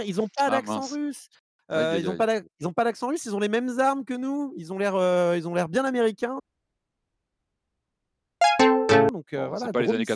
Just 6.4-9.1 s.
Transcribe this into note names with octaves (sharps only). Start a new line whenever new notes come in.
F5 G#5
C4 A4
A2 C#3 A3 A4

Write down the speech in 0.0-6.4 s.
Ils ont pas Ah, d'accent russe. Euh, aïe, ils ont aïe. pas ils ont pas d'accent russe. Ils ont les mêmes armes que nous. Ils ont l'air, euh, ils ont l'air bien américains.